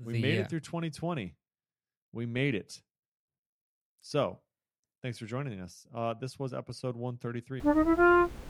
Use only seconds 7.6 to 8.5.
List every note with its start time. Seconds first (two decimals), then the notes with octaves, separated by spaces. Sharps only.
7.63 D4
7.74 D#4
7.86 E4
7.97 F4